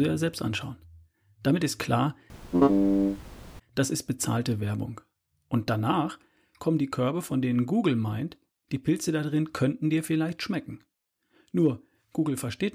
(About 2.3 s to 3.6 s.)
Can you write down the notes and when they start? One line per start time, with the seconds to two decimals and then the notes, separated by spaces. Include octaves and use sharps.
2.53 F2
2.61 C#3
2.68 G2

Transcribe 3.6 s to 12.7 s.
das ist bezahlte Werbung. Und danach kommen die Körbe, von denen Google meint, die Pilze da drin könnten dir vielleicht schmecken. Nur, Google versteht